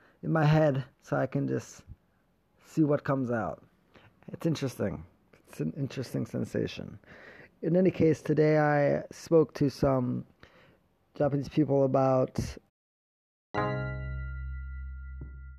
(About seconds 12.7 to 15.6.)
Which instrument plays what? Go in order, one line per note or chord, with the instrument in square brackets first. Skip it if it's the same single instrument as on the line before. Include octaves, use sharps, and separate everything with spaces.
[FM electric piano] C2 F6 B6 [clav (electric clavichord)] G#2 G#3